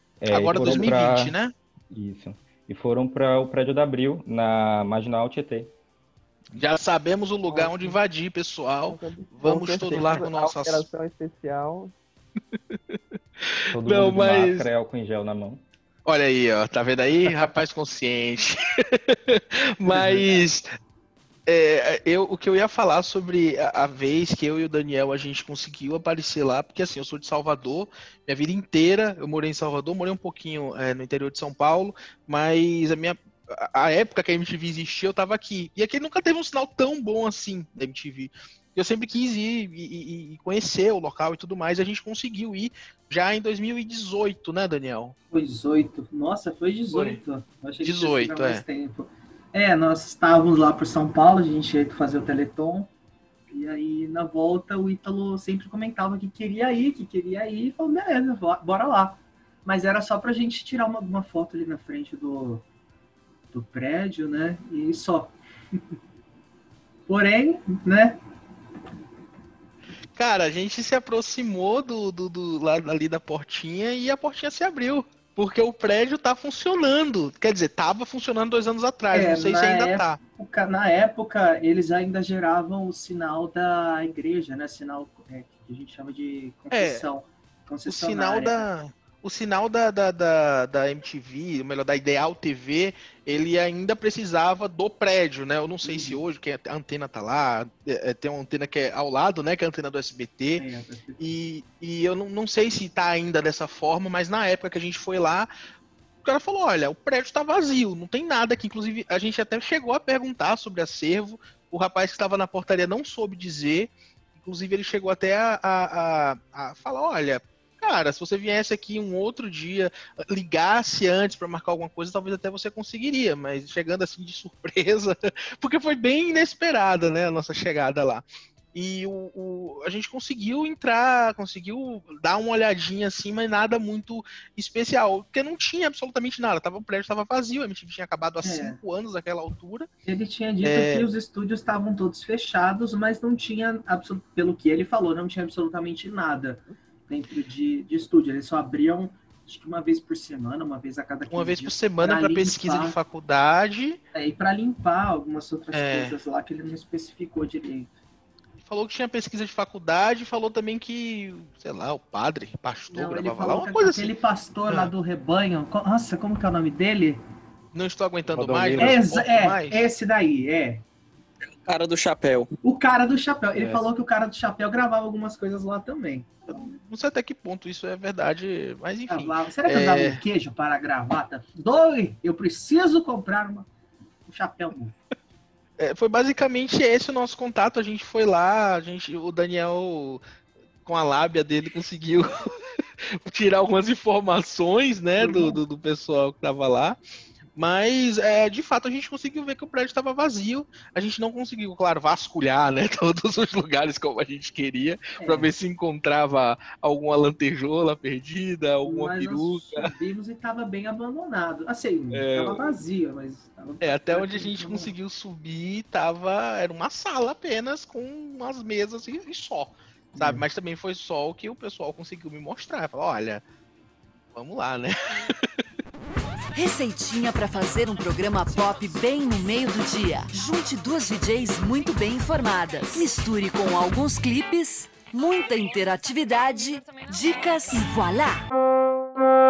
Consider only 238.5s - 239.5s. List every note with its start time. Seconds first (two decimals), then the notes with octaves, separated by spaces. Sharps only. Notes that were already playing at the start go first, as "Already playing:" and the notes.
Already playing: C4
239.16 C4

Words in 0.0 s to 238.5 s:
É, Agora 2020, pra... né? Isso. E foram para o prédio da Abril, na Marginal Tietê. Já sabemos o lugar onde invadir, pessoal. Vamos todos lá com nossas. Operação especial. Todo Não, mundo mas... álcool em gel na mão. Olha aí, ó, tá vendo aí? Rapaz consciente. mas é, eu, o que eu ia falar sobre a, a, vez que eu e o Daniel a gente conseguiu aparecer lá, porque assim, eu sou de Salvador, minha vida inteira eu morei em Salvador, morei um pouquinho é, no interior de São Paulo, mas a minha, a época que a MTV existia, eu tava aqui. E aqui nunca teve um sinal tão bom assim da MTV. Eu sempre quis ir e, conhecer o local e tudo mais. E a gente conseguiu ir já em 2018, né, Daniel? Foi 18. Nossa, foi 18. Foi. Eu achei 18, que é. Tempo. É, nós estávamos lá por São Paulo, a gente ia fazer o Teleton. E aí, na volta, o Ítalo sempre comentava que queria ir, que queria ir. E falou, beleza, bora lá. Mas era só pra gente tirar uma, uma foto ali na frente do, do prédio, né? E só. Porém, né? Cara, a gente se aproximou do, do, do lado ali da portinha e a portinha se abriu. Porque o prédio tá funcionando. Quer dizer, tava funcionando dois anos atrás. É, não sei se ainda tá. época, tá. Na época, eles ainda geravam o sinal da igreja, né? Sinal é, que a gente chama de concessão. É, o sinal da o sinal da, da, da, da, MTV, melhor, da Ideal TV, ele ainda precisava do prédio, né? Eu não sei uhum. se hoje, que a antena tá lá, é, é, tem uma antena que é ao lado, né? Que é a antena do SBT. É, e, e eu não, não sei se tá ainda dessa forma, mas na época que a gente foi lá, o cara falou: olha, o prédio tá vazio, não tem nada aqui. Inclusive, a gente até chegou a perguntar sobre acervo. O rapaz que estava na portaria não soube dizer. Inclusive, ele chegou até a, a, a, a falar: olha, cara, se você viesse aqui um outro dia, ligasse antes para marcar alguma coisa, talvez até você conseguiria, mas chegando assim de surpresa, porque foi bem inesperada, né, a nossa chegada lá. E o, o, a gente conseguiu entrar, conseguiu dar uma olhadinha assim, mas nada muito especial, porque não tinha absolutamente nada. Tava, o prédio estava vazio, a MTV tinha acabado há é. cinco anos naquela altura. Ele tinha dito é... que os estúdios estavam todos fechados, mas não tinha, pelo que ele falou, não tinha absolutamente nada dentro de, de estúdio. Eles só abriam acho que uma vez por semana, uma vez a cada 15 Uma vez por semana para pesquisa de faculdade. É, e para limpar algumas outras é. coisas lá que ele não especificou direito. Falou que tinha pesquisa de faculdade, falou também que, sei lá, o padre, pastor, não, ele falou lá, uma coisa assim. Aquele pastor lá ah. do rebanho, nossa, como que é o nome dele? Não estou aguentando mais, não é, mais. Esse daí, é. O cara do chapéu. O cara do chapéu. Ele É. falou que o cara do chapéu gravava algumas coisas lá também. Não sei até que ponto isso é verdade, mas enfim. Gravava. Será que É. usava um queijo para a gravata? Doi, eu preciso comprar uma, um chapéu novo. É, foi basicamente esse o nosso contato. A gente foi lá, a gente, o Daniel, com a lábia dele, conseguiu tirar algumas informações, né, do, do, do pessoal que tava lá. Mas, é, de fato, a gente conseguiu ver que o prédio estava vazio. A gente não conseguiu, claro, vasculhar, né, todos os lugares como a gente queria, É, para ver se encontrava alguma lantejola perdida, alguma mas peruca. nós subimos e tava bem abandonado. Assim, É. tava vazio, mas... Tava... É, até onde a gente conseguiu subir, tava. Era uma sala apenas com umas mesas e, e só. Sabe? Mas também foi só o que o pessoal conseguiu me mostrar. Falou, olha, vamos lá, né? Receitinha para fazer um programa pop bem no meio do dia. Junte duas DJs muito bem informadas. Misture com alguns clipes, muita interatividade, dicas e voilá!